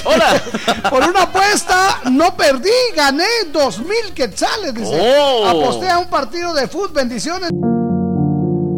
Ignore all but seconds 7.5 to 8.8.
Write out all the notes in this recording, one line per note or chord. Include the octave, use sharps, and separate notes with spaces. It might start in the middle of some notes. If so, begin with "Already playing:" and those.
Already playing: F#2 D3 F3
A#3
F#2
D3
F3